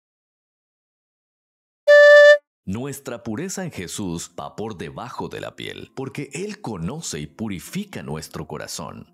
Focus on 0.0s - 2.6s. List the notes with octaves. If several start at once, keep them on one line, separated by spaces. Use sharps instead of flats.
D5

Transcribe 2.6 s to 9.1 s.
Nuestra pureza en Jesús va por debajo de la piel, porque Él conoce y purifica nuestro corazón.